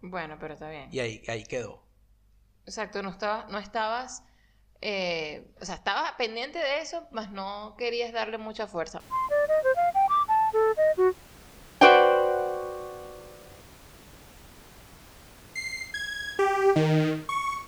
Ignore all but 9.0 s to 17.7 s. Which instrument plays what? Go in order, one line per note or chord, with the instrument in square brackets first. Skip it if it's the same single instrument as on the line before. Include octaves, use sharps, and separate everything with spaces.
[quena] C6
D5
D#5
C5
F5
G5
D6
A5
A4
D#5
F#4
[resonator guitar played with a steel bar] F#4 B4 C5 D5 F#5 G5
[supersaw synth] C7
G#6
G4
D#3
C#6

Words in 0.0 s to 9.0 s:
Bueno, pero está bien. Y ahí, ahí quedó. Exacto, no, estaba, no estabas, eh, o sea, estabas pendiente de eso, mas no querías darle mucha fuerza.